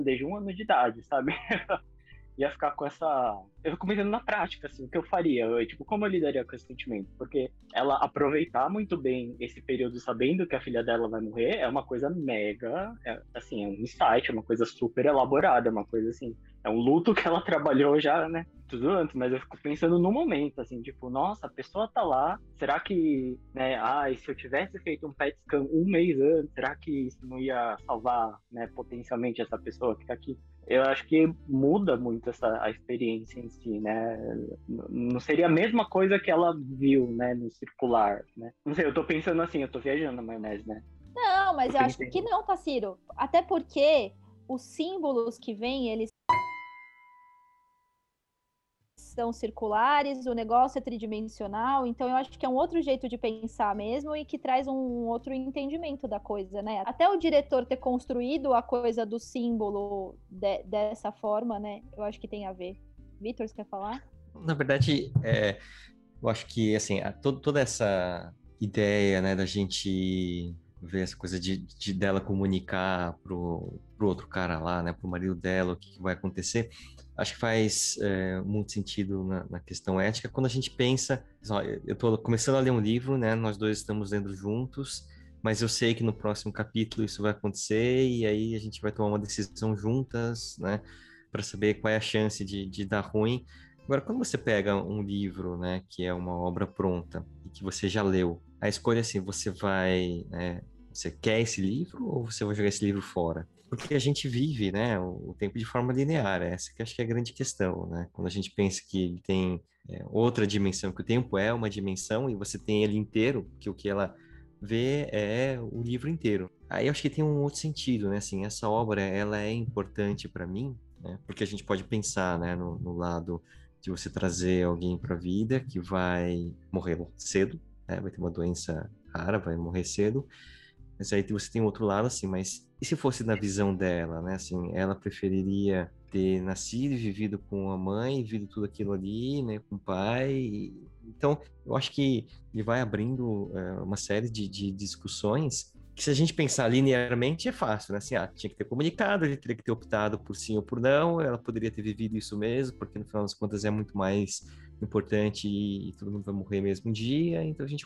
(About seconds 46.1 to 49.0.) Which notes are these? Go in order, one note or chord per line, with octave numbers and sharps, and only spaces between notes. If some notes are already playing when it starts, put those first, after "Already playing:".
B5 C7